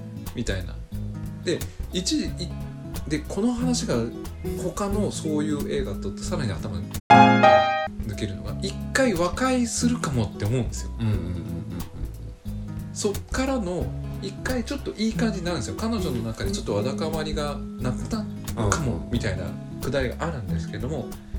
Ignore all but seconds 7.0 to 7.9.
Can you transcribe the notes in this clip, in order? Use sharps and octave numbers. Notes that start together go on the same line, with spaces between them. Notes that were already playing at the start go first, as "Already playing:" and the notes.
A#2 G#3 C4 F5 G#5
D#5 G5